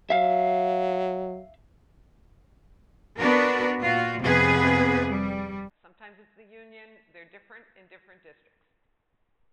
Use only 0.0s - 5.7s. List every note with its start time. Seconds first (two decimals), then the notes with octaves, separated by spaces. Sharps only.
0.10 F#3 E5 F5
3.18 B3 D4 F#4 A#4
3.80 A#2 F4 F#4
4.21 F2 C3 B3 G#4 B4
5.09 G3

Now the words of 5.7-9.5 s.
Sometimes it's the union, they're different in different districts.